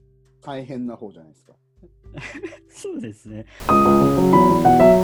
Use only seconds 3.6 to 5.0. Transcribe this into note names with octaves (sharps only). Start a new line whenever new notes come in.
C#2 D#6
C#2
C#3
F#3
E2 B5
E2
B2 F#5
F#3 E5